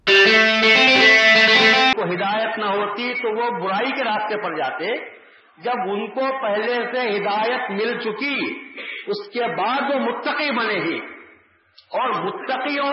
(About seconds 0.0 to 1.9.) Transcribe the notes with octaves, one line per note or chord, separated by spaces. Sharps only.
G3
A3
A3
C4
C4
G3
A3
A3
A3
C4
A3
C4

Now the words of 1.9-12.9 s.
کو ہدایت نہ ہوتی تو وہ برائی کے راستے پر جاتے۔ جب ان کو پہلے سے ہدایت مل چکی، اس کے بعد وہ متقی بنے گی اور متقیوں